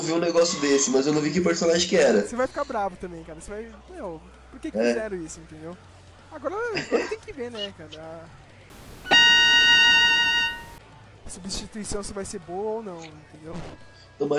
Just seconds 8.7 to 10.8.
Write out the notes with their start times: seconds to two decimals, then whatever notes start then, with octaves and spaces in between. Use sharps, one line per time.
9.09 A#5 F#6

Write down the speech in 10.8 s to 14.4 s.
A substituição se vai ser boa ou não, entendeu? Então, mas